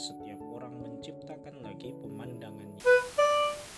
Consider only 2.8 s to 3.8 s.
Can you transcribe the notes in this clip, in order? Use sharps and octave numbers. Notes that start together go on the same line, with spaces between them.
B4
D5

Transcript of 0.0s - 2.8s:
setiap orang menciptakan lagi pemandangan